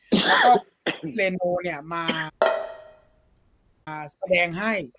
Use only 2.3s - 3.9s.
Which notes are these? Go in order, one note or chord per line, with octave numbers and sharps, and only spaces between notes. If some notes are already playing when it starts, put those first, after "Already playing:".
D#5 E5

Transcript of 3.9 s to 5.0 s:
แสดงให้